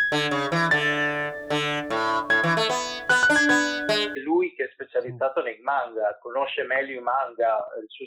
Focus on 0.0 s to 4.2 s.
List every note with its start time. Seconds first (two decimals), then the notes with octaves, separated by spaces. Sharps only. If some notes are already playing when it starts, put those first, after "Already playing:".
Already playing: G#6
0.12 D3
0.31 C#3
0.52 E3
0.71 D3 A6
1.50 D3
1.90 A2
2.30 A2 G#6
2.44 E3
2.57 A3
2.69 B3
3.09 B3 F#6
3.23 F#6
3.30 D4
3.36 G#6
3.49 B3 G#6
3.89 G#3